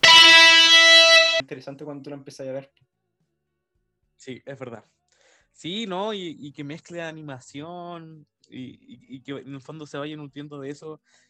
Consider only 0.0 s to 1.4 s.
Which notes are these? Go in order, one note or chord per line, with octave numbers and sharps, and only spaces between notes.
E5 B5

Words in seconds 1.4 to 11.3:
interesante cuando tú la empezás a ver. Sí, es verdad. Sí, ¿no? Y, que mezcle animación y, y, que en el fondo se vaya nutriendo de eso